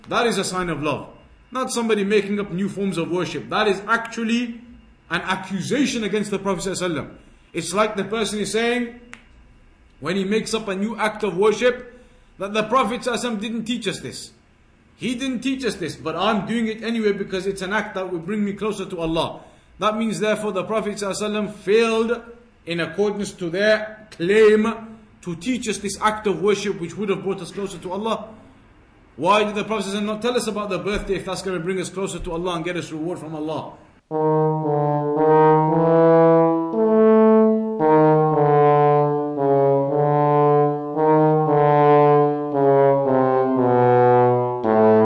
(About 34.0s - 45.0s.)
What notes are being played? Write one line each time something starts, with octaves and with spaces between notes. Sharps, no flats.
D#3
D3
D#3
E3
A3
D#3
D3
C#3
D3
D#3
D3
C#3
C3
B2
A2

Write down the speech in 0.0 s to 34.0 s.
That is a sign of love. Not somebody making up new forms of worship. That is actually an accusation against the Prophet ﷺ. It's like the person is saying, when he makes up a new act of worship, that the Prophet ﷺ didn't teach us this. He didn't teach us this, but I'm doing it anyway because it's an act that will bring me closer to Allah. That means therefore the Prophet ﷺ failed in accordance to their claim to teach us this act of worship which would have brought us closer to Allah. Why did the Prophet ﷺ not tell us about the birthday if that's going to bring us closer to Allah and get us reward from Allah?